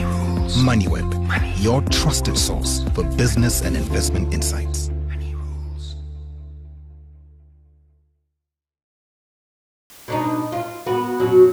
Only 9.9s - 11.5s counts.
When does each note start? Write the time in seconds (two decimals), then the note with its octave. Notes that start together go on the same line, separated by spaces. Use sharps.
10.08 B2 D4 D#4
10.52 F4
10.86 B3 F#4 B4
11.20 F#2 B2 F#3